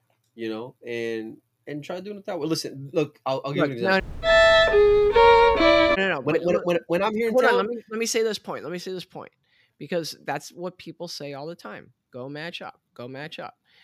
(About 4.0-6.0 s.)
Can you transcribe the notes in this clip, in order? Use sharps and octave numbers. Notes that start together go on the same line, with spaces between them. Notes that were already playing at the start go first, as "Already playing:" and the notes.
E5 A5
G#4
A#4 C#5
E4 D5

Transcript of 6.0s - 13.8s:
No, no, no. When, when, when, when I'm here in town, on, let me let me say this point. Let me say this point because that's what people say all the time. Go match up. Go match up.